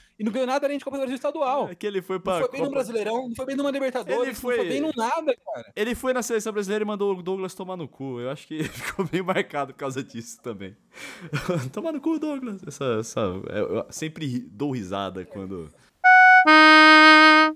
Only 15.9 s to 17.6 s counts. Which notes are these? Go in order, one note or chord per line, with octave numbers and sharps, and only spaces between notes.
F#5
D#4